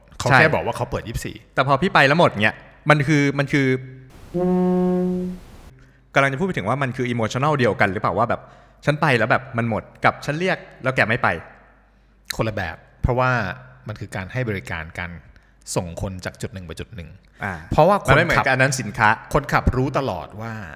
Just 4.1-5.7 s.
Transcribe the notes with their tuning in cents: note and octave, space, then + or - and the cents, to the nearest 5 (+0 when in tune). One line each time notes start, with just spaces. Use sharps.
F#3 -35